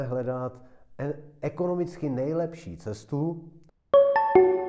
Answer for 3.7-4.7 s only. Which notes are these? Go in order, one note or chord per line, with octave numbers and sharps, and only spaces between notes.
C#5
A5
F#4